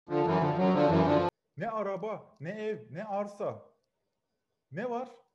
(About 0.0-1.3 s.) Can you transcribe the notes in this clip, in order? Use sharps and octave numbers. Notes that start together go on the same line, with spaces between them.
D3 F3
F#2 E3
D3 F3
F#2 F#3
D3 F3
F#2 E3
D3 F3